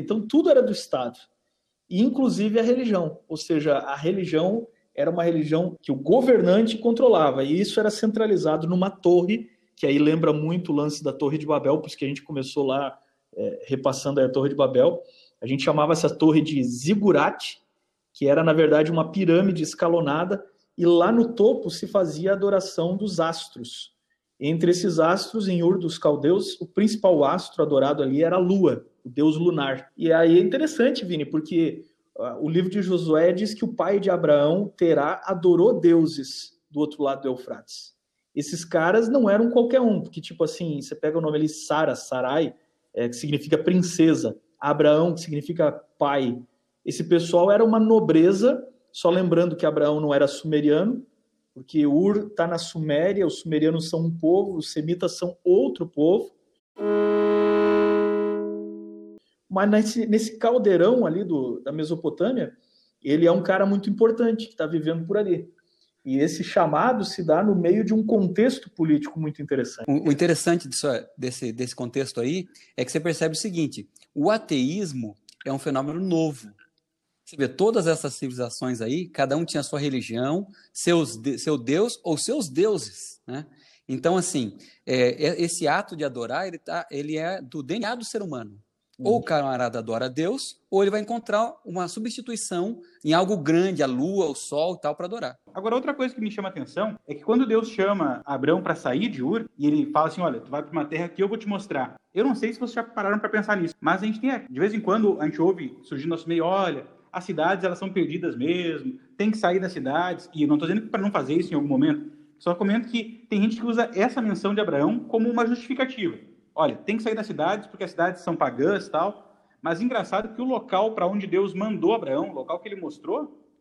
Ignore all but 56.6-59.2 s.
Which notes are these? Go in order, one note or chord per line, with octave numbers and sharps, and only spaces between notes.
G#3 E4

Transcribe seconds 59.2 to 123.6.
mas nesse, nesse caldeirão ali do, da Mesopotâmia, ele é um cara muito importante que está vivendo por ali. E esse chamado se dá no meio de um contexto político muito interessante. O, interessante disso, desse, desse contexto aí é que você percebe o seguinte: o ateísmo é um fenômeno novo. Você vê todas essas civilizações aí, cada um tinha sua religião, seus, seu Deus ou seus deuses, né? Então, assim, é, é, esse ato de adorar, ele, tá, ele é do DNA do ser humano. Uhum. Ou o camarada adora a Deus, ou ele vai encontrar uma substituição em algo grande, a lua, o sol e tal, para adorar. Agora, outra coisa que me chama a atenção é que quando Deus chama Abraão para sair de Ur, e ele fala assim: Olha, tu vai para uma terra que eu vou te mostrar. Eu não sei se vocês já pararam para pensar nisso, mas a gente tem, de vez em quando, a gente ouve surgindo no nosso meio: olha, as cidades elas são perdidas mesmo, tem que sair das cidades, e eu não estou dizendo para não fazer isso em algum momento, só comento que tem gente que usa essa menção de Abraão como uma justificativa. Olha, tem que sair das cidades porque as cidades são pagãs e tal. Mas engraçado que o local para onde Deus mandou Abraão, o local que ele mostrou,